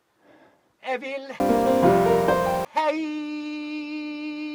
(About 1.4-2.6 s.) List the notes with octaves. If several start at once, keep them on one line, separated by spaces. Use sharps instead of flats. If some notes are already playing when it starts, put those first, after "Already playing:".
Already playing: G2 G3 C4 F4 G4
A#3
C4
F2 C3 G3 F4
A#4
C5
G5